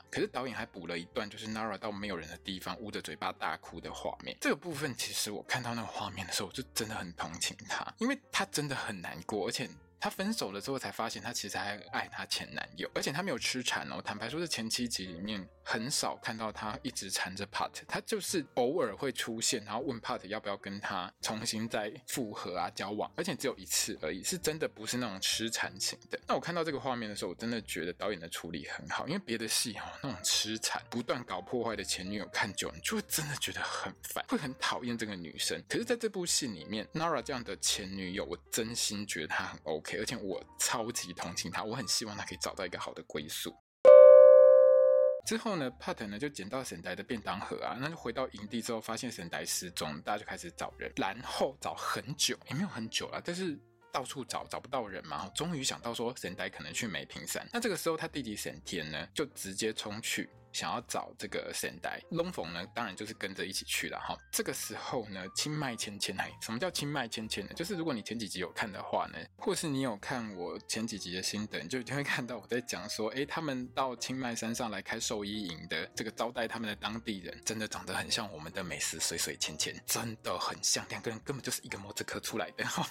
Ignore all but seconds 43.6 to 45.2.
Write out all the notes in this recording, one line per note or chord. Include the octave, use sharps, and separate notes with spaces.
C5 D5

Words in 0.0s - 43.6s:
可是导演还补了一段，就是 Nara 到没有人的地方捂着嘴巴大哭的画面。这个部分其实我看到那个画面的时候，我就真的很同情他，因为他真的很难过，而且。他分手了之后才发现，他其实还爱他前男友，而且他没有痴缠哦。坦白说，是前七集里面很少看到他一直缠着 Part，他就是偶尔会出现，然后问 Part 要不要跟他重新再复合啊、交往，而且只有一次而已，是真的不是那种痴缠型的。那我看到这个画面的时候，我真的觉得导演的处理很好，因为别的戏哦，那种痴缠、不断搞破坏的前女友看久，你就会真的觉得很烦，会很讨厌这个女生。可是在这部戏里面，Nara 这样的前女友，我真心觉得她很 OK。而且我超级同情他，我很希望他可以找到一个好的归宿。